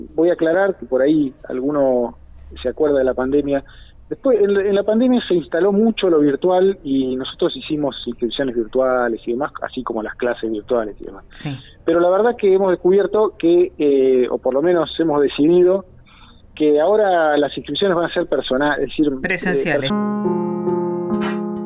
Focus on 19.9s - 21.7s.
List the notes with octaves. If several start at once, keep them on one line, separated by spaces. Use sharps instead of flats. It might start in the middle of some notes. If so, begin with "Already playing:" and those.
Already playing: G#3
F3
F3
G#3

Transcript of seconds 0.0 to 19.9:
voy a aclarar, que por ahí alguno se acuerda de la pandemia, después en, la pandemia se instaló mucho lo virtual y nosotros hicimos inscripciones virtuales y demás, así como las clases virtuales y demás. Pero la verdad que hemos descubierto que, eh, o por lo menos hemos decidido, que ahora las inscripciones van a ser personales, es decir, presenciales.